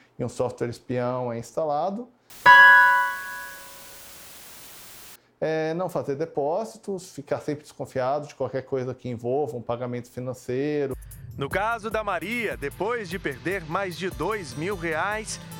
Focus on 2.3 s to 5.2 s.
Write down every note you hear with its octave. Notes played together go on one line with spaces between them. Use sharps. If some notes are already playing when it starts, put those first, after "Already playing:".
C#5 B5 F#6 G#6